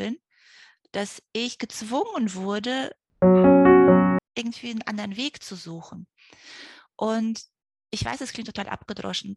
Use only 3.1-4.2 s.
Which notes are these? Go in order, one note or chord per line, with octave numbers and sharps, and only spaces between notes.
F#3
C#4
F#4
F#3